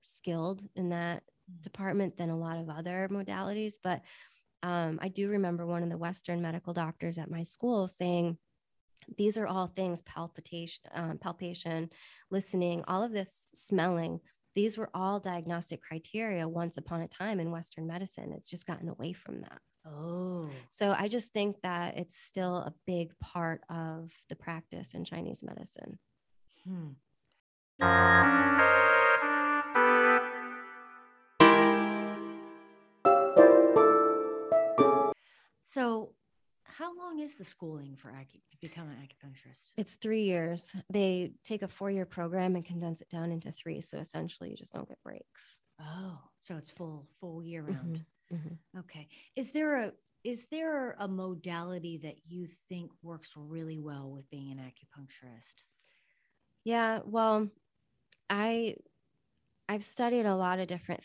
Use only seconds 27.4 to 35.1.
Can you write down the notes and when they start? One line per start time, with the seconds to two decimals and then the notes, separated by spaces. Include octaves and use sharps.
27.81 F#2 F3 G#6 A#6
28.22 C#4 D4
28.58 A#4 C5 C#5 D#5
29.21 D4
29.75 B3 G4 A4 B4
31.40 G#3 E4 G4 A#4
33.05 G4 C#5 F5 E6
33.36 E4 F4 A#4 C5 D5 D#5
33.76 A4 D6
34.52 E5
34.78 C#4 G#4 A4 D6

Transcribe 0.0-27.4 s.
skilled in that Mm. department than a lot of other modalities. But um, I do remember one of the Western medical doctors at my school saying, these are all things palpitation, um, palpation, listening, all of this smelling. These were all diagnostic criteria once upon a time in Western medicine. It's just gotten away from that. Oh, So I just think that it's still a big part of the practice in Chinese medicine. hmm.